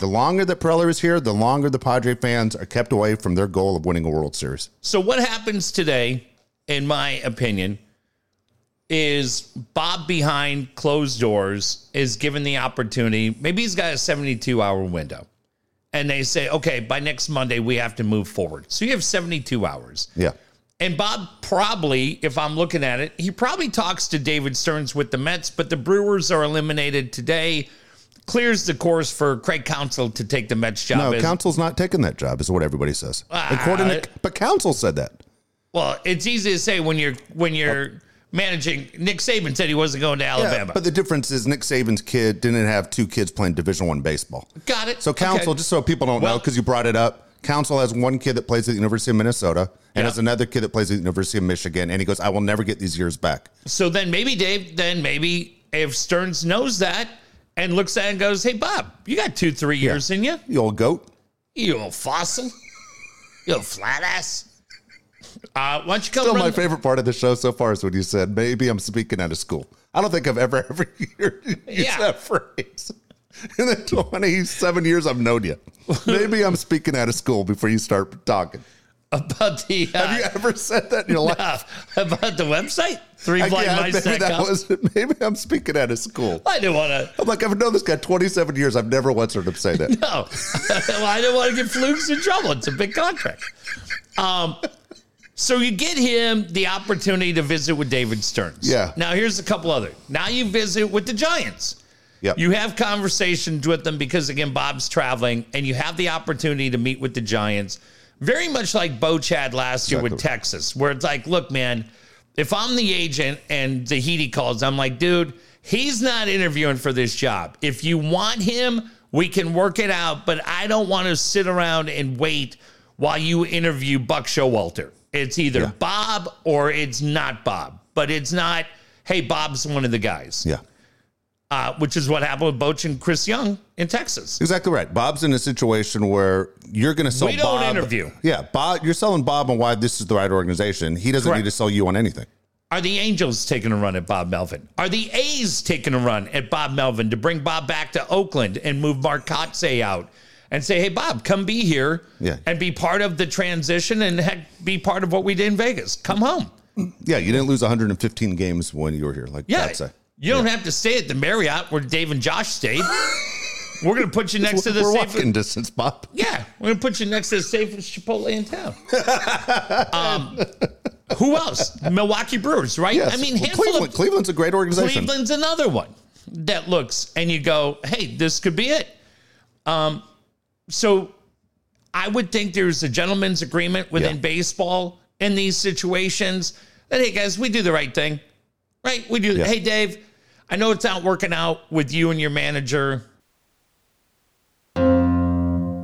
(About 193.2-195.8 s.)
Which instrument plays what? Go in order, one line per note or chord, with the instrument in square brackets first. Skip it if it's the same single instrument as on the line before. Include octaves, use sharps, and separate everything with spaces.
[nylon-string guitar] F2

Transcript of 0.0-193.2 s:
The longer that Preller is here, the longer the Padre fans are kept away from their goal of winning a World Series. So what happens today, in my opinion, is Bob behind closed doors is given the opportunity. Maybe he's got a 72 hour window. And they say, okay, by next Monday, we have to move forward. So you have 72 hours. Yeah. And Bob probably, if I'm looking at it, he probably talks to David Stearns with the Mets, but the Brewers are eliminated today. Clears the course for Craig Counsell to take the Mets job. No, as- Counsell's not taking that job, is what everybody says. Ah, According to, but Council said that. well, it's easy to say when you're when you're managing. Nick Saban said he wasn't going to Alabama. but the difference is Nick Saban's kid didn't have two kids playing Division One baseball. Got it. So Counsell, Okay. just so people don't know, because you brought it up, Counsell has one kid that plays at the University of Minnesota and Yeah. has another kid that plays at the University of Michigan, and he goes, "I will never get these years back." So then maybe Dave, then maybe if Stearns knows that and looks at it and goes, "Hey Bob, you got two, three years in you, You old goat. you old fossil, you old flat ass." Uh, why don't you come Still, my favorite part of the show so far is when you said, "Maybe I'm speaking out of school." I don't think I've ever ever heard you use Yeah. that phrase. In the 27 years I've known you, maybe I'm speaking out of school before you start talking. about the uh, Have you ever said that in your life? uh, about the website I can't- maybe that was maybe I'm speaking out of school. I didn't want to. I'm like I've known this guy 27 years. I've never once heard him say that. No, well, I didn't want to get Flugs in trouble. It's a big contract. Um, so you get him the opportunity to visit with David Stearns. Yeah. Now here's a couple other. Now you visit with the Giants. Yep. You have conversations with them because again Bob's traveling, and you have the opportunity to meet with the Giants. Very much like Boch had last year with Texas, where it's like, look, man, if I'm the agent and Zaidi calls, I'm like, dude, he's not interviewing for this job. If you want him, we can work it out, but I don't want to sit around and wait while you interview Buck Showalter. It's either Yeah. Bob or it's not Bob, but it's not, hey, Bob's one of the guys Yeah. uh, which is what happened with Boch and Chris Young in Texas. Exactly right. Bob's in a situation where you're going to sell We don't Bob. interview. Yeah, Bob. You're selling Bob on why this is the right organization. He doesn't Correct. need to sell you on anything. Are the Angels taking a run at Bob Melvin? Are the A's taking a run at Bob Melvin to bring Bob back to Oakland and move Mark Kotsay out and say, hey, Bob, come be here Yeah. and be part of the transition and heck, be part of what we did in Vegas. Come home. Yeah, you didn't lose 115 games when you were here. Like Yeah. I'd. You don't have to stay at the Marriott where Dave and Josh stayed. We're going to put you next to the we're safest. walking distance, Bob. Yeah, we're gonna put you next to the safest Chipotle in town. um, who else? Milwaukee Brewers, right? Yes. I mean, Well, Cleveland, of Cleveland's a great organization. Cleveland's another one that looks and you go, hey, this could be it. Um, so I would think there's a gentleman's agreement within Yeah. baseball in these situations that hey guys, we do the right thing, right? We do. Yeah. Hey Dave, I know it's not working out with you and your manager,